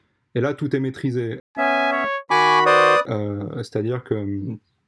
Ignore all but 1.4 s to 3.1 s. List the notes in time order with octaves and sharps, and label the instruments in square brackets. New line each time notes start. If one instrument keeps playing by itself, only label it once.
[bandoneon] B3 C#4 E5 [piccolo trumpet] G#5
[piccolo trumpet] C#5
[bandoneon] D#3 F#4 [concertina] G#5 C#6 D6 [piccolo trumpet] B5
[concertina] B4 D5 D#6 [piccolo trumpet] C5